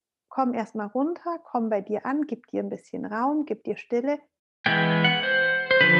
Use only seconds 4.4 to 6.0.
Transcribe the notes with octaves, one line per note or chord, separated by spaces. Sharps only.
E3 G#3 B3 G5
F#5
C5
C5
D3 F3 B4